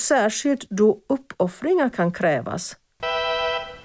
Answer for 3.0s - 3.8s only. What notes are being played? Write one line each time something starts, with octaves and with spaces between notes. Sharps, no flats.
B4 E5 G5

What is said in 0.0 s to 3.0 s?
särskilt då uppoffringar kan krävas,